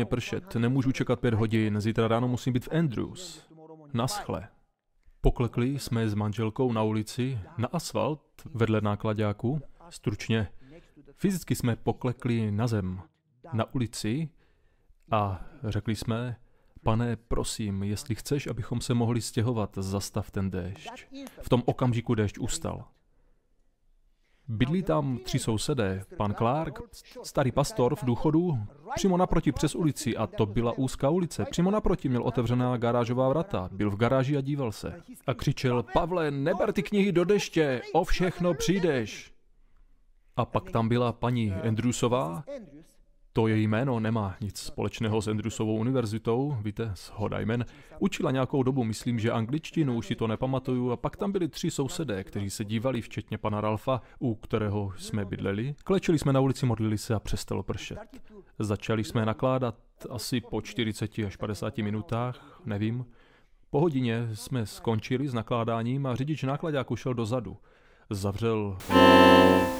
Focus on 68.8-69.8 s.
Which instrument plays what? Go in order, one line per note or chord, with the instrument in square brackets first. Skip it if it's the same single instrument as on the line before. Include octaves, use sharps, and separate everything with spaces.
[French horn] F#2 [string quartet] C4 E4 A5